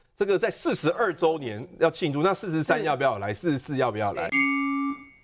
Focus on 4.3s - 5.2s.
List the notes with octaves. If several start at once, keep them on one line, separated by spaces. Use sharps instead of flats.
C#4 D6 C7 C#7 F7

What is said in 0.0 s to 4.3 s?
这个在四十二周年要庆祝，那四十三要不要来，四十四要不要来？